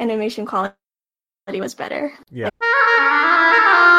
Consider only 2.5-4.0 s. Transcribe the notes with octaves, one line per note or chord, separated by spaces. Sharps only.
A#4
C#5
A4
A#4
C#4
D4
E4
F4
E4
A#4
A4
G4
F4